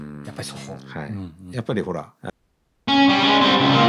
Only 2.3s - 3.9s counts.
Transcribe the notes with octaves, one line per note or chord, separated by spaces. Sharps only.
C#4
G3
G#3 C#4
G3 C4
C#2
A#3 F4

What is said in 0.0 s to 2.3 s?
やっぱりそう。はい。うんうん、やっぱりほら、